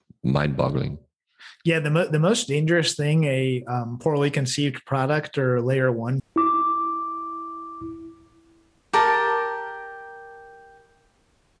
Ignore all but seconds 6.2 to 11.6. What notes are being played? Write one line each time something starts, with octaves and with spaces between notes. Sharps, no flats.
E4 D6
G4 A#4 A5